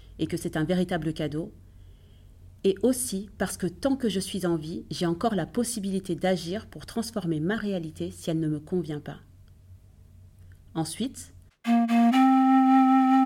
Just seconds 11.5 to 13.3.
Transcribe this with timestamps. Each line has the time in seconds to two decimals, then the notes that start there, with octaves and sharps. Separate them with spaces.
11.65 A#3
11.88 A#3
12.13 C4